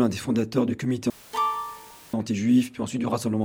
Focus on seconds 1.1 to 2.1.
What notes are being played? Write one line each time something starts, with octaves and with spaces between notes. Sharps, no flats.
A4 A#5 B5 D6